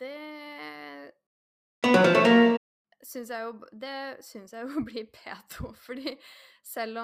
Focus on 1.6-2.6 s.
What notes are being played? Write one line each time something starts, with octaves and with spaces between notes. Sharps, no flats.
B3
F#3
F3
A3
A#3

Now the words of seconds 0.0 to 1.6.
det